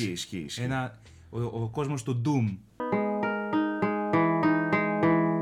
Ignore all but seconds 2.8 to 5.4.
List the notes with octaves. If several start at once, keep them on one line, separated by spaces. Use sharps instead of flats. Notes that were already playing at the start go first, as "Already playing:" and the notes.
Already playing: B3 D#4
G#3
A#4
D#4
G#3
E3
D#4
G#3
E3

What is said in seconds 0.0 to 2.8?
Ισχύει, ισχύει, ισχύει. Ένα, ο, ο κόσμος του Doom.